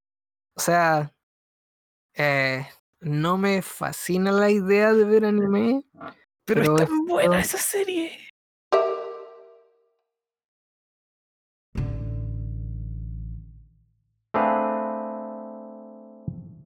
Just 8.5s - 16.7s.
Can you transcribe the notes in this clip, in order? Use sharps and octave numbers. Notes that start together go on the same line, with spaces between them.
G4 A#4 E5
A1 D3
A3 C4 D4 G#4 B4 F5